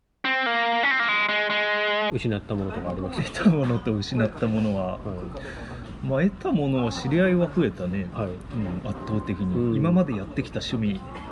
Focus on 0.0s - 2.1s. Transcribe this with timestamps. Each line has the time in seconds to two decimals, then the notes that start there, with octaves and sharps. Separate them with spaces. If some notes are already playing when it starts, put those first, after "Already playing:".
0.25 C4
0.46 A#3
0.83 C#4
0.91 C4
0.99 A#3
1.09 G#3
1.29 G#3
1.50 G#3